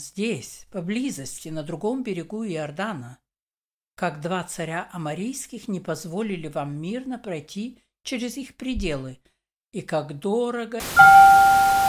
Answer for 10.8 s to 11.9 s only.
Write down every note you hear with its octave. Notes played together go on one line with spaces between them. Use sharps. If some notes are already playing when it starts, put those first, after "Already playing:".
G5 F6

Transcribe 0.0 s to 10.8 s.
здесь, поблизости, на другом берегу Иордана, как два царя амарийских не позволили вам мирно пройти через их пределы– и как дорого